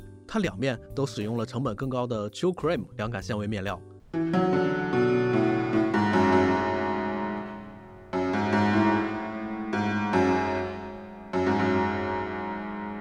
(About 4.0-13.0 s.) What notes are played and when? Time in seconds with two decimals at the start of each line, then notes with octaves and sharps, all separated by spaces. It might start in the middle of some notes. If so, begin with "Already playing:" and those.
4.14 E3
4.34 F#3
4.53 D3
4.93 B2
5.33 A2
5.73 A2
5.94 G#2
6.13 F#2
6.33 F#2
8.13 F#2
8.33 G#2
8.53 G#2
8.73 A2
9.73 G#2
10.13 F#2
11.33 F#2
11.46 G#2
11.60 F#2